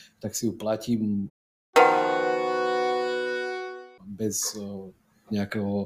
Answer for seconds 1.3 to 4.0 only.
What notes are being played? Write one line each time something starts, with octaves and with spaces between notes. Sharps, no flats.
D#3 F3 B3 F#4 B4 F#5